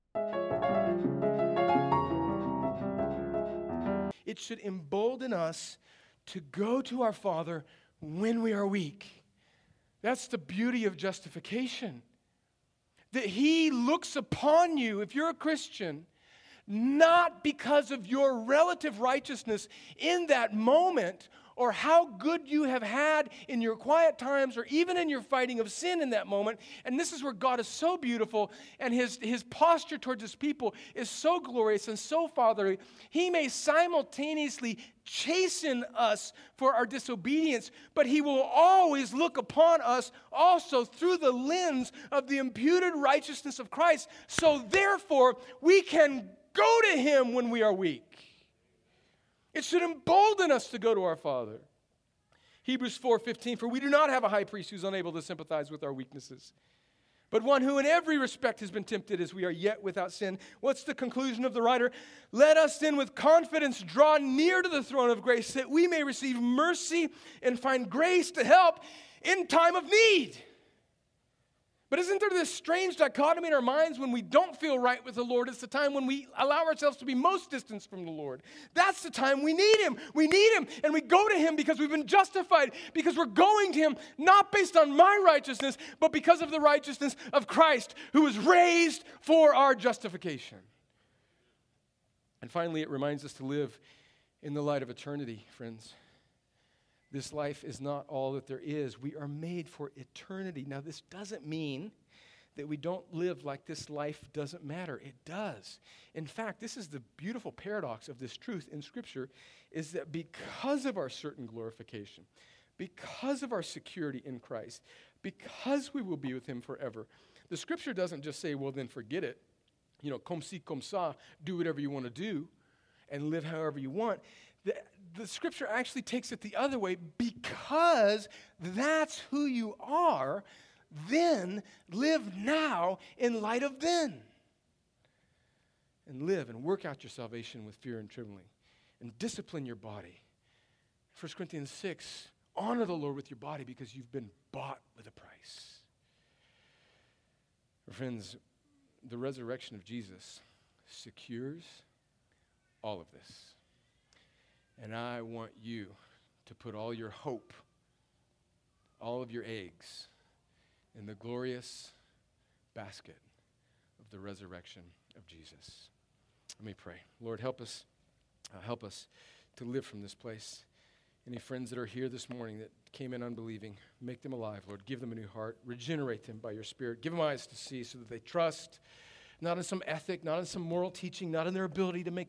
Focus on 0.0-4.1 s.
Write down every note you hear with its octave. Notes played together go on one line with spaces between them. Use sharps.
G#3 E5
F3 C#5
A#1 E5
C#5 F5
G3
E5
F3
C#3
G#3 E5
F3 E5
F3 C#5 F5
F5 G#5
C#3
E1 A#5 C#6
E3
G3
C3
G#1 E5
G3
C#2 E5
F3
G#3 E5
F3
E2
G3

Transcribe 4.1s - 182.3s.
It should embolden us to go to our Father when we are weak. That's the beauty of justification. That He looks upon you, if you're a Christian, not because of your relative righteousness in that moment or how good you have had in your quiet times or even in your fighting of sin in that moment. And this is where God is so beautiful and his, his posture towards his people is so glorious and so fatherly. He may simultaneously chasten us for our disobedience, but he will always look upon us also through the lens of the imputed righteousness of Christ. So therefore, we can go to him when we are weak. It should embolden us to go to our Father. Hebrews 4:15 for we do not have a high priest who's unable to sympathize with our weaknesses but one who in every respect has been tempted as we are yet without sin. What's the conclusion of the writer? Let us then with confidence draw near to the throne of grace that we may receive mercy and find grace to help in time of need. But isn't there this strange dichotomy in our minds when we don't feel right with the Lord? It's the time when we allow ourselves to be most distanced from the Lord. That's the time we need Him. We need Him, and we go to Him because we've been justified, because we're going to Him not based on my righteousness, but because of the righteousness of Christ, who was raised for our justification. And finally, it reminds us to live in the light of eternity, friends. This life is not all that there is. We are made for eternity. Now, this doesn't mean that we don't live like this life doesn't matter. It does. In fact, this is the beautiful paradox of this truth in Scripture is that because of our certain glorification, because of our security in Christ, because we will be with Him forever, the Scripture doesn't just say, well, then forget it. You know, comme si, comme ça, do whatever you want to do and live however you want the, the scripture actually takes it the other way because that's who you are, then live now in light of then. And live and work out your salvation with fear and trembling and discipline your body. 1 Corinthians 6 honor the Lord with your body because you've been bought with a price. Friends, the resurrection of Jesus secures all of this. And I want you to put all your hope, all of your eggs, in the glorious basket of the resurrection of Jesus. Let me pray. Lord, help us, uh, help us to live from this place. Any friends that are here this morning that came in unbelieving, make them alive, Lord. Give them a new heart. Regenerate them by your Spirit. Give them eyes to see so that they trust, not in some ethic, not in some moral teaching, not in their ability to make